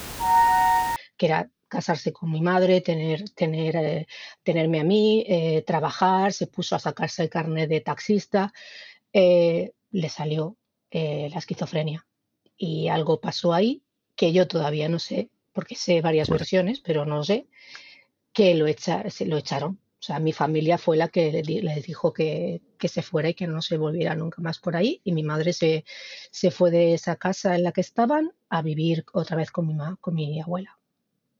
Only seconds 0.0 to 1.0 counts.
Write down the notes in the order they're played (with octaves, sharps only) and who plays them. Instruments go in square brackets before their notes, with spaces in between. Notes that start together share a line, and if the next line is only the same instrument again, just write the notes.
[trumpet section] F#5 A#5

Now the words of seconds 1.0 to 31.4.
que era casarse con mi madre, tener, tener, eh, tenerme a mí, eh, trabajar, se puso a sacarse el carnet de taxista, eh, le salió la esquizofrenia. Y algo pasó ahí que yo todavía no sé porque sé varias versiones, pero no sé, que lo, echa, lo echaron. O sea, mi familia fue la que le, dijo que, se fuera y que no se volviera nunca más por ahí. Y mi madre se, se fue de esa casa en la que estaban a vivir otra vez con mi, con mi abuela.